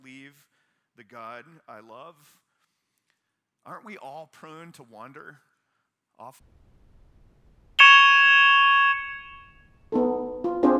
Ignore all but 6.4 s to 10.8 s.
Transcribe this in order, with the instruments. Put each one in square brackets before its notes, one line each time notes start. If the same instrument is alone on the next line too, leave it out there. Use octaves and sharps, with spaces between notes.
[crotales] C#6 G#6 C#7 E7 F7 G7
[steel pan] B3 D#4 A4
F4
C4 D4 F4 G#4 C5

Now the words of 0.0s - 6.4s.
leave the God I love. Aren't we all prone to wander? off